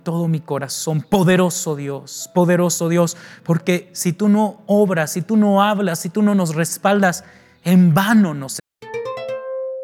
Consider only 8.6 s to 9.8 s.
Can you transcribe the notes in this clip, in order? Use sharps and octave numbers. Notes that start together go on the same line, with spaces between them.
A4
A#4
C5
E5
C5